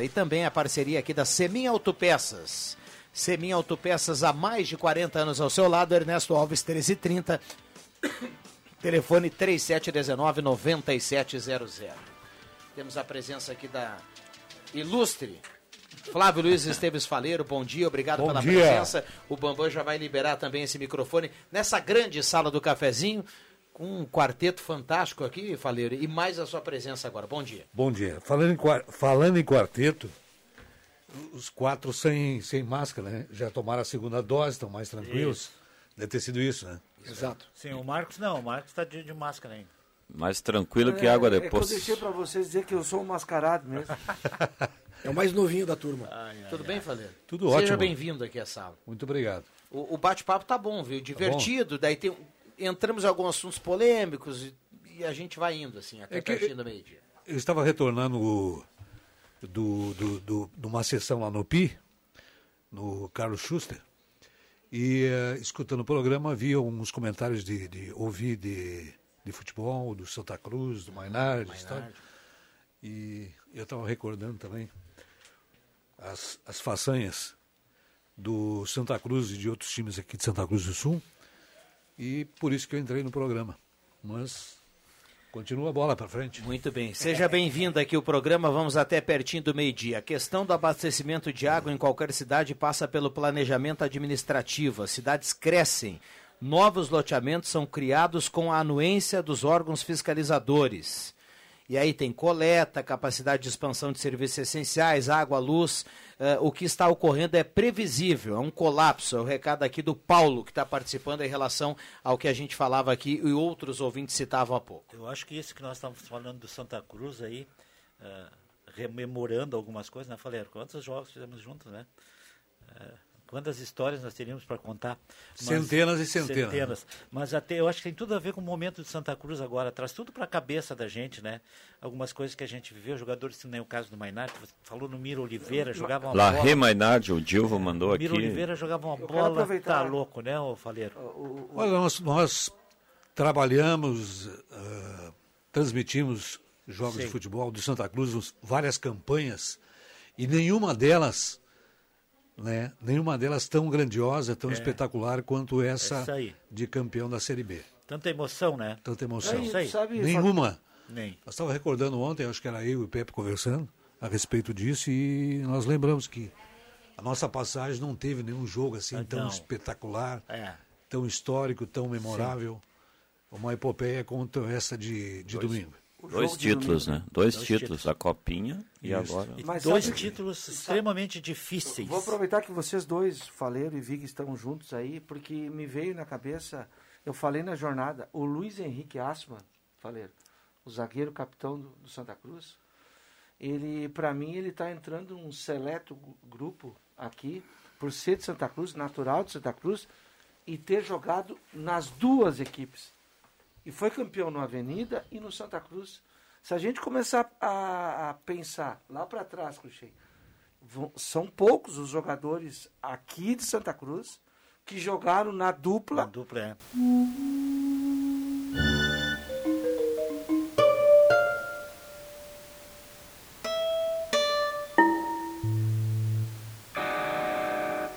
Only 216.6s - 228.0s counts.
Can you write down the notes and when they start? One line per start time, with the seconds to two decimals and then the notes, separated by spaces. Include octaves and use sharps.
216.74 B3
217.13 C#4
218.54 D2 F#6 A6
219.29 C5
219.45 D#4
219.64 B4
219.78 A#4
219.97 D#5
220.10 D4
220.29 D#4
220.58 D5
221.10 F5
223.44 E5
224.13 D5
224.78 E4
225.43 A2
226.77 D#4 F#4 G#4 D5